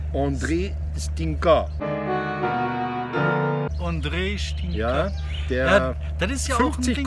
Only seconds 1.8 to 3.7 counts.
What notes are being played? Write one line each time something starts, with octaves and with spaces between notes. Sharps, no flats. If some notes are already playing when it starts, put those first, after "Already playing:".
Already playing: D#2 D3 G#3 D4
F#4
B2 A#3 F4 F#4
D2 D3 F3 B3 F4 A#4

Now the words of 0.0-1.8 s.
André Stinker.